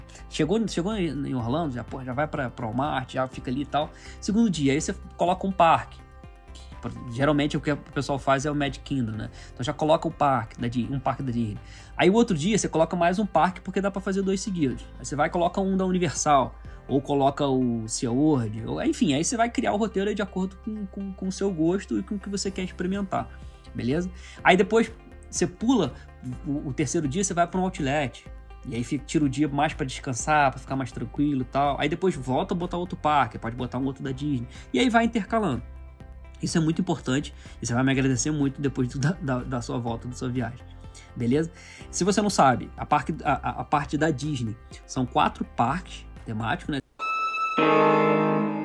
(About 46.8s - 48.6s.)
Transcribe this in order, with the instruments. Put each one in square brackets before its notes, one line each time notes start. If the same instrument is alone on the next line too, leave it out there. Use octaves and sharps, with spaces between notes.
[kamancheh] E6
[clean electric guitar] D#3 G#3 [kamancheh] D4 A4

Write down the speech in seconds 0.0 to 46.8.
chegou, chegou em Orlando, já, pô, já vai para Walmart, já fica ali e tal. Segundo dia, aí você coloca um parque. Geralmente o que o pessoal faz é o Magic Kingdom, né? Então já coloca o parque, da um parque da Disney. Aí o outro dia você coloca mais um parque porque dá para fazer dois seguidos. Aí você vai e coloca um da Universal, ou coloca o SeaWorld, ou enfim, aí você vai criar o roteiro de acordo com, com, com o seu gosto e com o que você quer experimentar, beleza? Aí depois você pula o, o terceiro dia, você vai para um outlet. E aí fica, tira o dia mais para descansar, para ficar mais tranquilo e tal. Aí depois volta a botar outro parque, pode botar um outro da Disney. E aí vai intercalando. Isso é muito importante e você vai me agradecer muito depois da, da, da sua volta, da sua viagem. Beleza? Se você não sabe, a, parque, a, a parte da Disney são quatro parques temáticos, né?